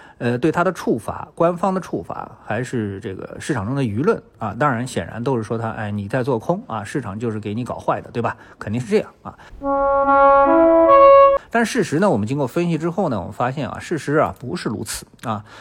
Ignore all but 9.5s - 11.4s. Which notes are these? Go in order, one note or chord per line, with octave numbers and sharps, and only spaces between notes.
C#4
C#4
E4
C#5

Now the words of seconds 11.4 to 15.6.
但事实呢，我们经过分析之后呢，我们发现啊，事实啊不是如此啊。